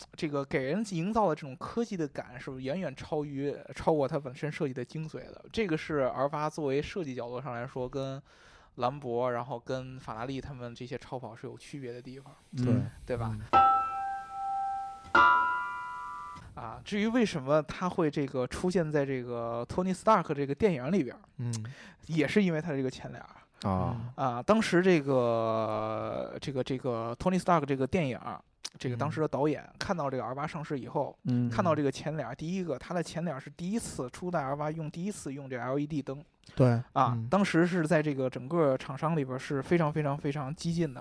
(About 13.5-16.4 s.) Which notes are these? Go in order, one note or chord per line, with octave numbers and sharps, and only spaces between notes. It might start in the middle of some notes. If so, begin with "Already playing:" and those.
G5 E6
B5 D6 E6 F6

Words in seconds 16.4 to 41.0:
啊，至于为什么它会这个出现在这个托尼·斯塔克这个电影里边，嗯也是因为它这个前脸儿。啊，啊，当时这个这个这个托尼·斯塔克这个电影，这个当时的导演看到这个 R 八上市以后，嗯，看到这个前脸，第一个它的前脸是第一次初代 R 八用第一次用这 LED 灯对啊，嗯当时是在这个整个厂商里边是非常非常非常激进的。